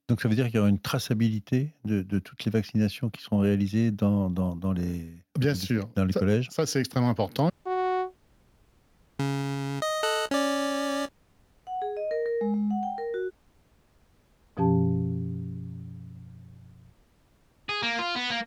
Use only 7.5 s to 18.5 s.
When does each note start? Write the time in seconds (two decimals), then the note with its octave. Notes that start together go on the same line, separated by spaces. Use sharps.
7.66 F#4
9.19 C#3
9.82 D#5
10.03 A4 D#5 F#6
10.31 C#4 D5
11.67 F#5
11.82 G#4
11.97 D#5
12.11 A#4
12.26 A#4
12.41 G#3
12.54 G#3
12.71 F#5
12.83 G5
12.98 A#4
13.14 F#4
14.57 F#2 B2 F3 C#4 G4 A5
17.69 G#4
17.82 A#3
17.99 F4
18.16 B3
18.30 A#3